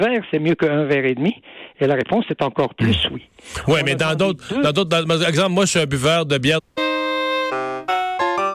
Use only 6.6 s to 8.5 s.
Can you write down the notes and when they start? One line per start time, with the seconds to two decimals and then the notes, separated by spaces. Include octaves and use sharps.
6.78 D#4 C5
7.51 C3
7.88 F#4 E6
8.19 F4 C#5 A5 C6
8.38 G3 D6